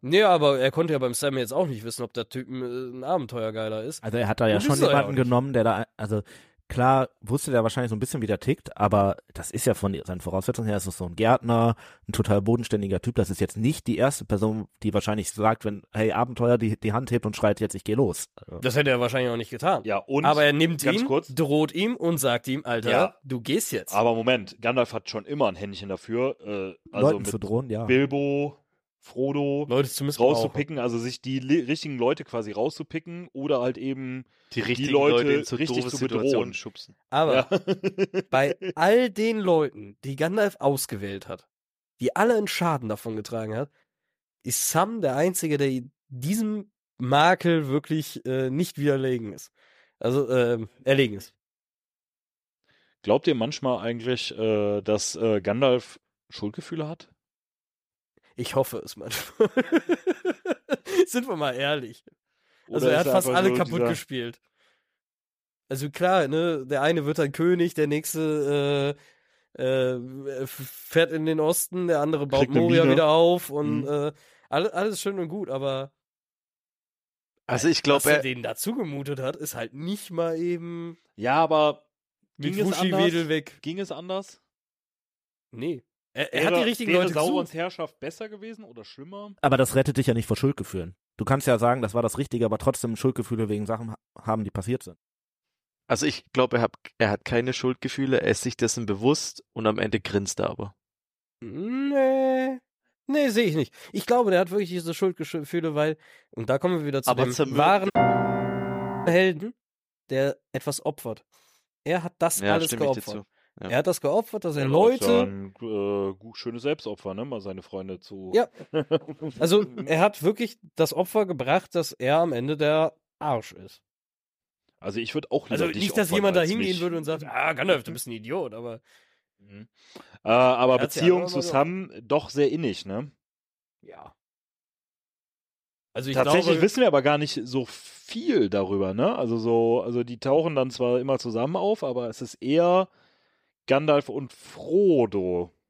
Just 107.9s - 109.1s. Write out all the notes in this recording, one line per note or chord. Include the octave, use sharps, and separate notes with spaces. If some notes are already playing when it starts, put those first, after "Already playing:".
C2 B2 G3 F5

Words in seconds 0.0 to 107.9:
Äh, Nee, aber er konnte ja beim Sam jetzt auch nicht wissen, ob der Typ äh, ein Abenteuergeiler ist. Also er hat da ja Und schon jemanden genommen, der da, also klar wusste der wahrscheinlich so ein bisschen, wie der tickt, aber das ist ja von seinen Voraussetzungen her, ist es so ein Gärtner, ein total bodenständiger Typ. Das ist jetzt nicht die erste Person, die wahrscheinlich sagt, wenn, hey, Abenteuer, die, die Hand hebt und schreit, jetzt ich geh los. Also, Das hätte er wahrscheinlich auch nicht getan. ja, und. aber er nimmt ganz ihn, kurz. droht ihm und sagt ihm, Alter, Ja. du gehst jetzt. aber Moment, Gandalf hat schon immer ein Händchen dafür. Äh, also Leuten mit zu drohen, ja. Bilbo, Frodo, Leute zu missbrauchen. rauszupicken, also sich die richtigen Leute quasi rauszupicken oder halt eben Die richtigen Leute Leute in so richtig zu bedrohen. schubsen. Aber ja. bei all den Leuten, die Gandalf ausgewählt hat, die alle einen Schaden davon getragen hat, ist Sam der Einzige, der diesem Makel wirklich äh, nicht widerlegen ist. Also ähm, erlegen ist. Glaubt ihr manchmal eigentlich, äh, dass äh, Gandalf Schuldgefühle hat? Ich hoffe es manchmal. Sind wir mal ehrlich. Also Oder er hat fast alle so kaputt gespielt. Also klar, ne, der eine wird dann König, der nächste äh, äh, fährt in den Osten, der andere baut Kriegt Moria wieder auf und Mhm. äh, alles, alles schön und gut, aber Also ich was glaube, er er, denen dazu gemutet hat, ist halt nicht mal eben Ja, aber Ging es anders? weg. ging es anders? Nee. Er, er hat Wäre- die richtigen wäre Leute Saurons gesucht. Herrschaft besser gewesen oder schlimmer? Aber das rettet dich ja nicht vor Schuldgefühlen. Du kannst ja sagen, das war das Richtige, aber trotzdem Schuldgefühle wegen Sachen ha- haben, die passiert sind. also ich glaube, er hat, er hat keine Schuldgefühle, er ist sich dessen bewusst und am Ende grinst er aber. Nee. Nee, sehe ich nicht. Ich glaube, der hat wirklich diese Schuldgefühle, weil, und da kommen wir wieder zu Aber dem wahren.